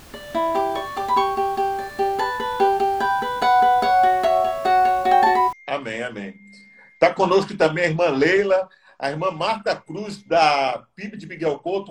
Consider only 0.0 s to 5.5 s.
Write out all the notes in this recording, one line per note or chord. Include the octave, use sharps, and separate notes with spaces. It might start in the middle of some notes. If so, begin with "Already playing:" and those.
D5
E4
G4 D6
D5 C#6
G4 D6
B5
G4 C#6
G4
G4
D5
G4
B4 A5
B4
G4
G4
B4 G5
B4
B4 F#5
B4
C#5 F#5
F#4
C#5 E5
C#5
F#4 F#5
C#5
F#4
G5
F#4 A5
B5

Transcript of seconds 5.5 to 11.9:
Amém, amém. Está conosco também a irmã Leila, a irmã Marta Cruz, da PIB de Miguel Couto.